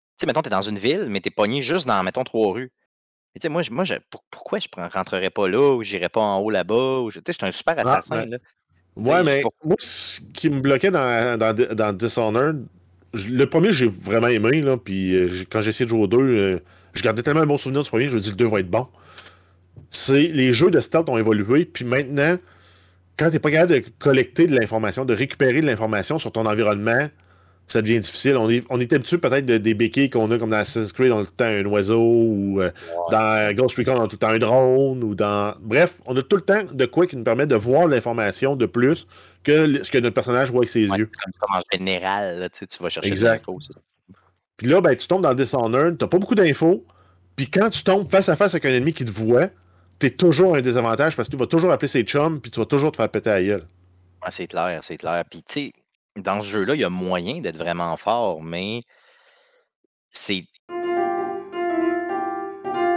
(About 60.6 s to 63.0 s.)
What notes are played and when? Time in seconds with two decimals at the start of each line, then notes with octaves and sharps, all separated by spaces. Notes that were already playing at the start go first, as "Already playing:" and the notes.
60.69 F4
60.83 F4
60.97 G4
61.17 G4
61.52 F4
61.70 E4
61.81 F4
62.09 G4
62.64 G4
62.74 F4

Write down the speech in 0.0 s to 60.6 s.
sais, mettons, t'es dans une ville, mais t'es pogné juste dans, mettons, trois rues. Et tu sais, moi, je- moi je- pour- pourquoi je ne rentrerais pas là, ou j'irais pas en haut là-bas, ou je- tu sais, je suis un super Ah, assassin, ben, là. Ouais, mais pour- moi, ce qui me bloquait dans, dans, dans Dishonored, le premier, j'ai vraiment aimé, là, puis euh, quand j'ai essayé de jouer au deux, euh, je gardais tellement un bon souvenir du premier, je me dis le 2 va être bon. C'est les jeux de stealth ont évolué, puis maintenant, quand t'es pas capable de collecter de l'information, de récupérer de l'information sur ton environnement, ça devient difficile. On est, on est habitué peut-être de, des béquilles qu'on a comme dans Assassin's Creed, on a tout le temps un oiseau, ou euh, dans Ghost Recon, on a tout le temps un drone, ou dans... Bref, on a tout le temps de quoi qui nous permet de voir l'information de plus que ce que notre personnage voit avec ses Ouais, yeux. comme, en général, là, tu sais, tu vas chercher Exact. de l'info. c'est ça. Puis là, ben, tu tombes dans Dishonored, t'as pas beaucoup d'infos. Puis quand tu tombes face à face avec un ennemi qui te voit, t'es toujours un désavantage parce que tu vas toujours appeler ses chums, puis tu vas toujours te faire péter à gueule. Ah, c'est clair, c'est clair. Puis, tu sais, dans ce jeu-là, il y a moyen d'être vraiment fort, mais c'est